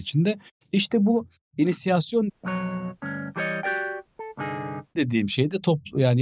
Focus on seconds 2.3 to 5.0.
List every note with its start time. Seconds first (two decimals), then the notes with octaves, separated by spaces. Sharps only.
2.43 B1 F2 C#3 F#3 C#5
3.02 D2 G2 C#4
3.36 E3 G3 G#4 C5 C#5 D#5
3.63 F#4 G4 A#4 D5 G5
4.19 A4
4.37 C2 G2 D3 D#4 G#4